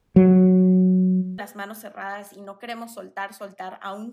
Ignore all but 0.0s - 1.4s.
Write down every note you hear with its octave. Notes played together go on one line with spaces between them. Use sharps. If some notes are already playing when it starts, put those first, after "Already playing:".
F#3